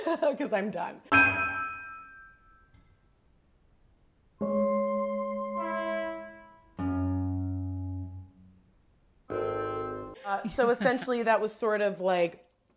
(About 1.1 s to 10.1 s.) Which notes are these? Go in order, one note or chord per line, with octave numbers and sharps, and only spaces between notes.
E6 G6 D#7
G#3 C#5 C6
E4
F#2
G#1 C4 A4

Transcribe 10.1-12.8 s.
Uh, so essentially, that was sort of like